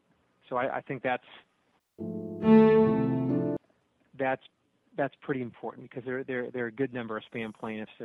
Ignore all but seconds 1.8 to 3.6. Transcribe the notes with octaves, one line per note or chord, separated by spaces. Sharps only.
G#2 F3 A3
D#2 D#3 F#3 A3
C2 C3 F3
A2 F3 A3 D4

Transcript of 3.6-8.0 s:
that's that's pretty important because there there there are a good number of spam plaintiffs that